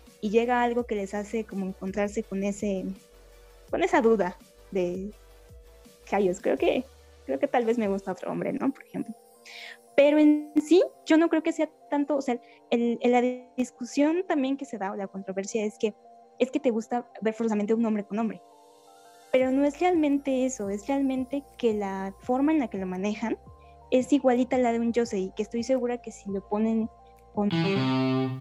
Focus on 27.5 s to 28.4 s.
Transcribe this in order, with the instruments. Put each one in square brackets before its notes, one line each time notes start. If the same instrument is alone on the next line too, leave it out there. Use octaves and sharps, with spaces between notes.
[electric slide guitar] E3
G3
C3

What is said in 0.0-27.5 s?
y llega algo que les hace como encontrarse con ese con esa duda de callos creo que creo que tal vez me gusta otro hombre no por ejemplo pero en sí, yo no creo que sea tanto, o sea, el, la discusión también que se da o la controversia es que es que te gusta ver forzosamente un hombre con hombre. Pero no es realmente eso, es realmente que la forma en la que lo manejan es igualita a la de un Josei, que estoy segura que si lo ponen con